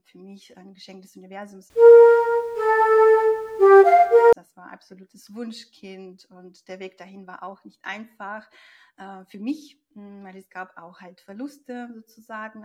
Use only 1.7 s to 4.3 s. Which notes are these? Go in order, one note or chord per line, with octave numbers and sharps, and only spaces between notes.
A#4
A4
G4
F5
A#4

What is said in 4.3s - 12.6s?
Das war absolutes Wunschkind und der Weg dahin war auch nicht einfach äh, für mich, hm, weil es gab auch halt Verluste sozusagen.